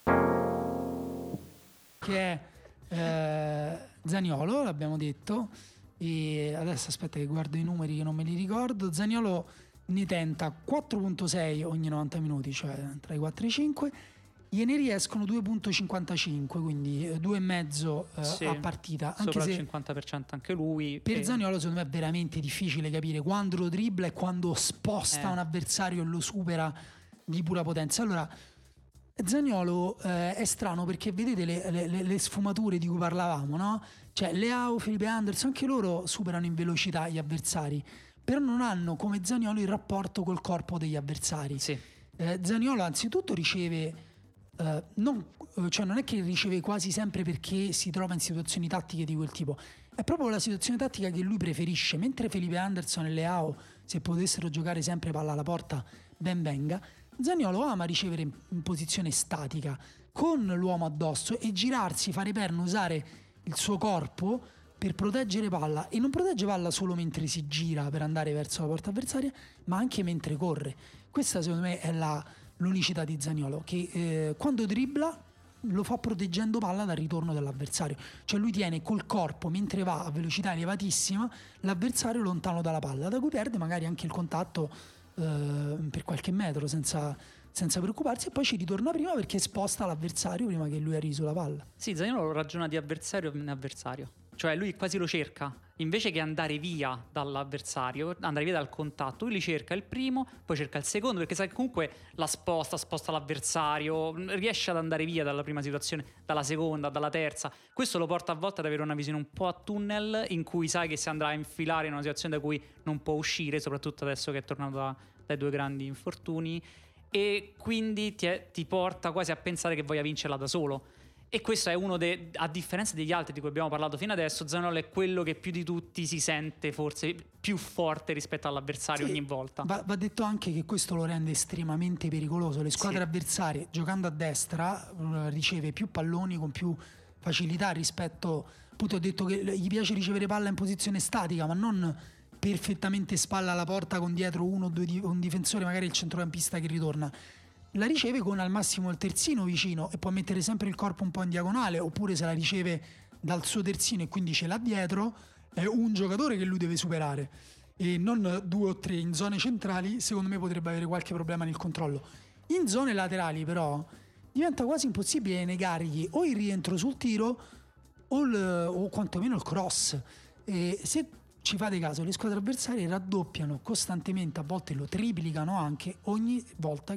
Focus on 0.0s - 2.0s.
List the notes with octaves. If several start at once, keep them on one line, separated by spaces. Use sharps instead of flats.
F2 C3 G#3 A#3 C#4